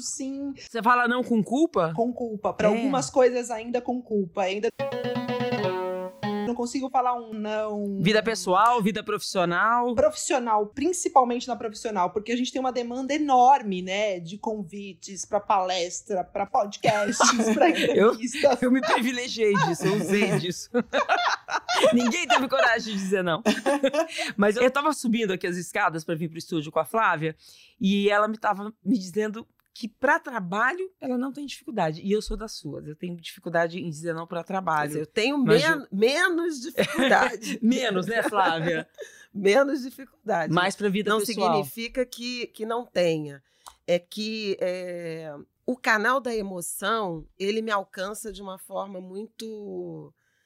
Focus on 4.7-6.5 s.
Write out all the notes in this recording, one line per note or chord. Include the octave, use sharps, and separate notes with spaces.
C#4
B3
B3
B3
B3
B3
B3
G#3
F#3
G#3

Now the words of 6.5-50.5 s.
não consigo falar um não. Vida pessoal, vida profissional? Profissional, principalmente na profissional, porque a gente tem uma demanda enorme, né, de convites para palestra, para podcasts, para entrevista. eu, eu me privilegiei disso, eu usei disso. Ninguém teve coragem de dizer não. Mas eu, tava subindo aqui as escadas para vir pro estúdio com a Flávia e ela me tava me dizendo que para trabalho ela não tem dificuldade. E eu sou das suas. Eu tenho dificuldade em dizer não para trabalho. eu tenho men eu... menos dificuldade. menos, né, Flávia? menos dificuldade. Mais para vida não pessoal. Não significa que, que não tenha. É que é, o canal da emoção, ele me alcança de uma forma muito